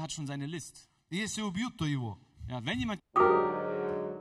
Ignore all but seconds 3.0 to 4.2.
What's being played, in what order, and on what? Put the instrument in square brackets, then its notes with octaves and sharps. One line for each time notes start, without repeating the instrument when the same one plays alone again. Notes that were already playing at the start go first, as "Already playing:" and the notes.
[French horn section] G#2 D3 F#3 [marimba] F#4 D6 D#6 [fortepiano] G4 A#4